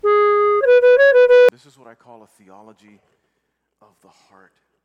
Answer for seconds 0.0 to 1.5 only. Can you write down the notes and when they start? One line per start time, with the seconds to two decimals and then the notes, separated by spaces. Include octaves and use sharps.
0.03 G#4
0.61 C#5
0.66 B4
0.81 B4
0.97 C#5
1.13 B4
1.28 B4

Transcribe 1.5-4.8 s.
This is what I call a theology of the heart.